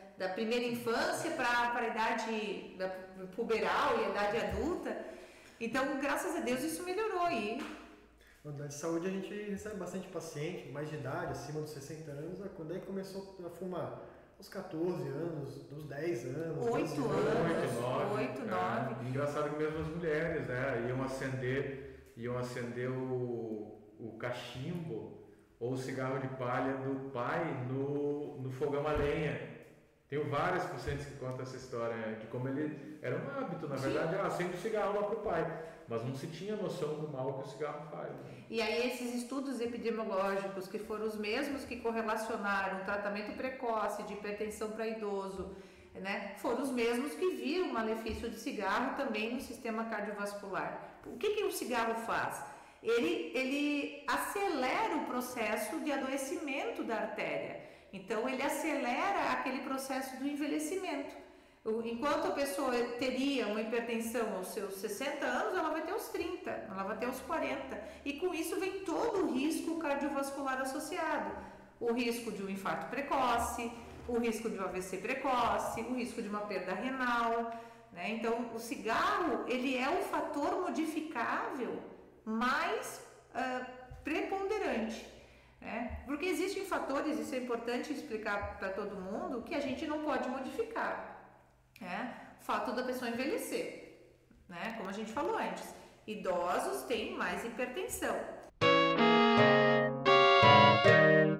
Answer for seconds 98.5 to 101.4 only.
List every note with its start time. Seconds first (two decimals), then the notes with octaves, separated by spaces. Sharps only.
98.62 E3 C#4 C#5
98.97 A#3 G#4
99.37 C#3 C4 D#5
100.06 G4 C#5 F5
100.42 G#2 B2 D3 B5
100.84 D#3 G3 D#5